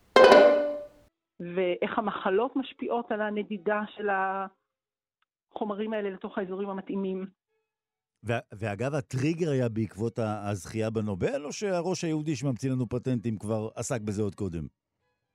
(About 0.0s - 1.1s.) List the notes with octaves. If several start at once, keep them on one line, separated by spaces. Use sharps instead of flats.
C5
B4
D4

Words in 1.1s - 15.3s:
ואיך המחלות משפיעות על הנדידה של החומרים האלה לתוך האזורים המתאימים. ואגב, הטריגר היה בעקבות הזכייה בנובל, או שהראש היהודי שממציא לנו פטנטים כבר עסק בזה עוד קודם?